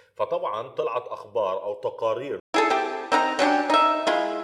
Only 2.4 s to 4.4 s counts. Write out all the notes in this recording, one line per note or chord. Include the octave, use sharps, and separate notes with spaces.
E4 G#4 A4
C4 G4
C4 D#4 F5 A#5
F#3 C#4 D4 G4
D#4 E5
G#3 E4 F4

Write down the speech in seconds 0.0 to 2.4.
فطبعا طلعت أخبار أو تقارير